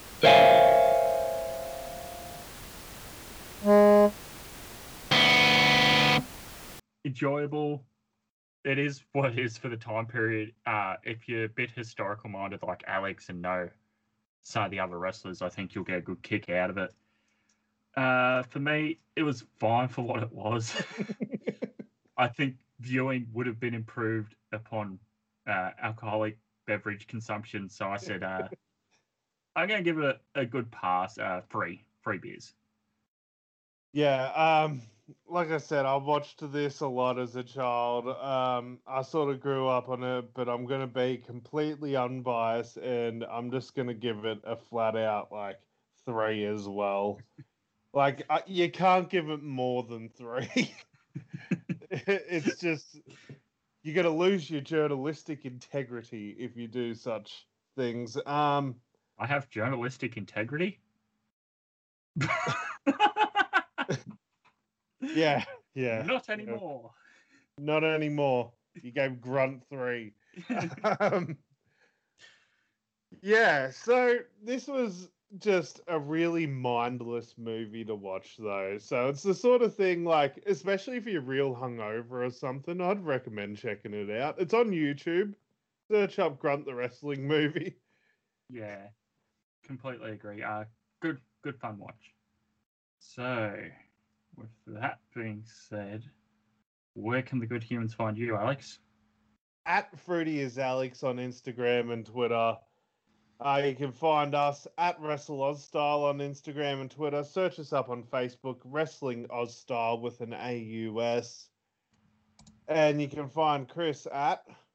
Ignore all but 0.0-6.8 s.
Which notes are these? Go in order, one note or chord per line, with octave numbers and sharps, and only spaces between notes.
A#4 C5 C#5 E5 F5 G#5
G#3
D2 B3